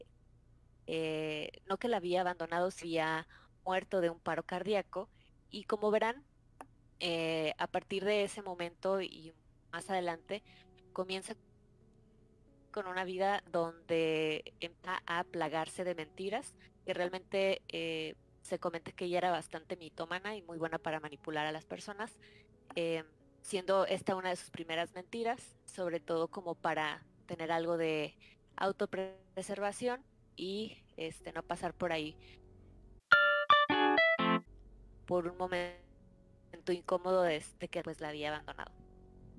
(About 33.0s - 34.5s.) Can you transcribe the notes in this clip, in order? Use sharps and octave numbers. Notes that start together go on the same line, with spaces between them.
D5 F6
D5 D6
D4 F#4 G#4
E5
F3 A3 C4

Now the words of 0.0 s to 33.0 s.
eh, no que la había abandonado, se había muerto de un paro cardíaco. Y como verán, eh, a partir de ese momento y más adelante, comienza con una vida donde empieza a plagarse de mentiras, que realmente se comenta que ella era bastante mitómana y muy buena para manipular a las personas, eh, siendo esta una de sus primeras mentiras, sobre todo como para tener algo de autopreservación y este no pasar por ahí